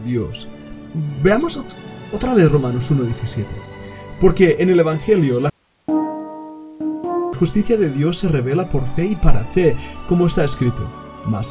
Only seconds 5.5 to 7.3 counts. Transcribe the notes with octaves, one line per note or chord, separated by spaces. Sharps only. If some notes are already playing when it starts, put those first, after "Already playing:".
D#4
D#4
F4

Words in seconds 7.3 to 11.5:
justicia de Dios se revela por fe y para fe, como está escrito, más